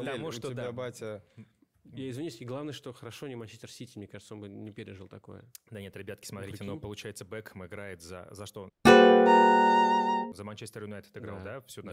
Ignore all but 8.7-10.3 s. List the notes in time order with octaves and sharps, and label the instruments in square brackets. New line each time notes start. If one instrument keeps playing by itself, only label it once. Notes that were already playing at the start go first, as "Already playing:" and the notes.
[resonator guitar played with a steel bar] G3 F#4 B4 [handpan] A#3 G#4 C5
[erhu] A#5